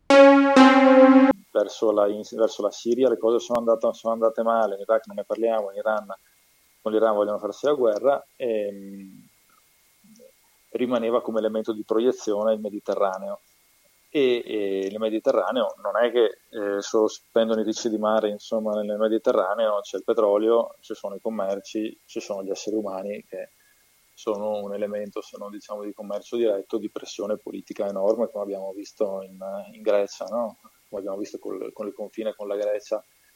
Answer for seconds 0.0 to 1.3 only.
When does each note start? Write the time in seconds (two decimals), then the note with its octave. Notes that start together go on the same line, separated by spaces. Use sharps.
0.10 C#4
0.56 C4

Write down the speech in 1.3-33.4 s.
verso, la, in, verso, la, Siria le cose sono andate, sono andate male, in Iraq non ne parliamo, in Iran, con l'Iran vogliono farsi la guerra, e, ehm, rimaneva come elemento di proiezione il Mediterraneo. E, e il Mediterraneo non è che eh, solo spendono i ricci di mare, insomma, nel Mediterraneo c'è il petrolio, ci sono i commerci, ci sono gli esseri umani che sono un elemento, se non diciamo di commercio diretto, di pressione politica enorme, come abbiamo visto in, in Grecia, no? come abbiamo visto col, con il confine con la Grecia,